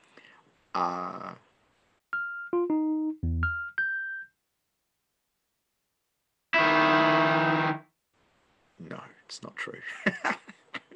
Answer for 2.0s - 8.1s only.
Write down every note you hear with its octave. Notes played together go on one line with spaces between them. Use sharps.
F6
F4
D#4
E2
F6
G6
D#3 E4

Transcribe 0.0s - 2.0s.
Uh,